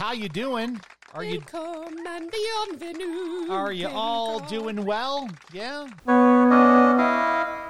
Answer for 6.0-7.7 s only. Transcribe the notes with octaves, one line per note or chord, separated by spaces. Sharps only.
B3 B4 C#5
C#4 D4 D#5
E4 D#5 F5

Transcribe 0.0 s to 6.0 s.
How you doing? Are you Welcome and bienvenue. are you all doing well? Yeah.